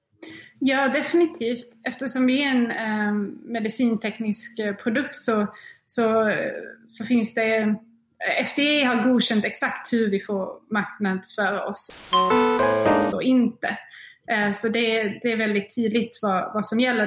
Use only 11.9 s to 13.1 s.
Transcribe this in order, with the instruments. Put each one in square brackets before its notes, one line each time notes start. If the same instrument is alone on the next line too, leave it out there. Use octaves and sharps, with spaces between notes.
[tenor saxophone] F#3 [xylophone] C6
[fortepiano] B3 [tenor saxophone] A4
[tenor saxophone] A2 [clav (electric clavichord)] C5 G#5
[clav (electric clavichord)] G#3 A#3 D4 [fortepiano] D#4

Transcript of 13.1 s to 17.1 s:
och inte. Eh, så det, det är väldigt tydligt vad, vad som gäller